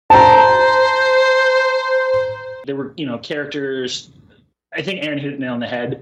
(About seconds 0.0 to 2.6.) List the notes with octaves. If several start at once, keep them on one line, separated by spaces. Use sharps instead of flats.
C5 A5 A#5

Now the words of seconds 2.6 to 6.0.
They were you know characters I think Aaron hit it nail on the head.